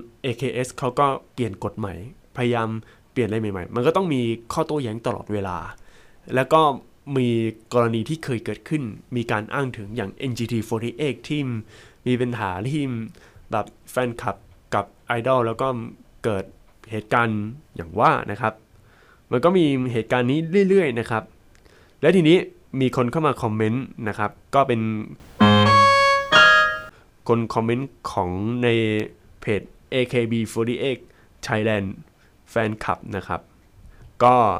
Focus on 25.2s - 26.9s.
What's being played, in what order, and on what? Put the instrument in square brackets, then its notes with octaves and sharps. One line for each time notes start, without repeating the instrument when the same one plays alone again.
[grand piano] G#2 [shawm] C5
[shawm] C#5 [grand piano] C#6
[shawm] D#5 [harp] F6 G#6